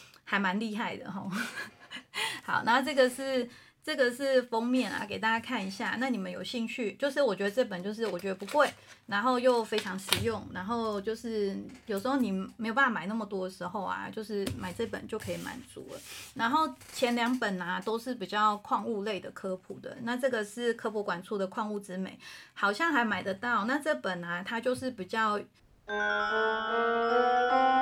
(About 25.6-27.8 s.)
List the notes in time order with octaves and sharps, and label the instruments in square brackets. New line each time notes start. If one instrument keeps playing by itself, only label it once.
[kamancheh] G#3 [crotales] G6
[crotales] F#6
F6
E6
[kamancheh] A3
A#3
[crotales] E6
[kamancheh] B3 [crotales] F6
[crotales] F6
F#6
[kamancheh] C4 [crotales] E6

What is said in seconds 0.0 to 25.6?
还蛮厉害的哈。好，那这个是。这个是封面啊，给大家看一下。那你们有兴趣？就是我觉得这本就是我觉得不贵，然后又非常实用，然后就是有时候你没有办法买那么多的时候啊，就是买这本就可以满足了。然后前两本啊都是比较矿物类的科普的，那这个是科博馆出的《矿物之美》，好像还买得到。那这本啊，它就是比较。